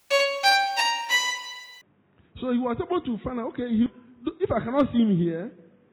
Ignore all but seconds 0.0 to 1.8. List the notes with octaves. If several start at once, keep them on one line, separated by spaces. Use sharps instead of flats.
C#5
G5
A#5
B5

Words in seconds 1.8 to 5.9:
So he was able to find out. Okay, he, if I cannot see him here,